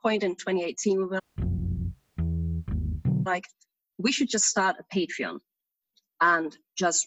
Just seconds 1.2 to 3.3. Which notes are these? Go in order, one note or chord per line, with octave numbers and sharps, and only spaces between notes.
F#1 B1 F2
E2
G1 D#2
B2 D3 F#3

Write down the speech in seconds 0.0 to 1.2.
point in 2018, we were